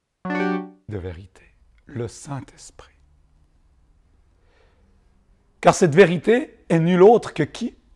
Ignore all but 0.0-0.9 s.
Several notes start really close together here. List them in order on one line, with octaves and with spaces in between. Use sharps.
F#3 D4 F#4 G4